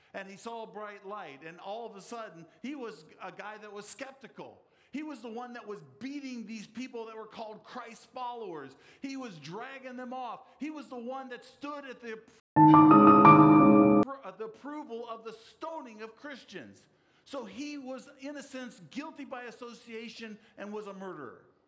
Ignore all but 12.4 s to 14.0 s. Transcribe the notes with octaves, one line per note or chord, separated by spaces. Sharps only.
D#3 A5
D6
G#3 C#4 D#6
D#6
D#3 D6
G#3 C#4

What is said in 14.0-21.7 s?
uh, the approval of the stoning of Christians. So he was, in a sense, guilty by association and was a murderer